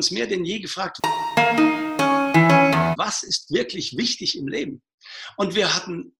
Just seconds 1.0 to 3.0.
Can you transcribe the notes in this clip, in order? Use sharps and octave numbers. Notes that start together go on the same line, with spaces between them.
A#5
A#3
D#4
C#4
E3
C#4
E2